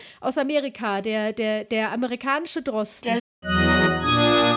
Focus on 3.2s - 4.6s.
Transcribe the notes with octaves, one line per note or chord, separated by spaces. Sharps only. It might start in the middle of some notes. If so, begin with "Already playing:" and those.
E2 F#3 D#5 F#6
A#2 D4 D#6 G#6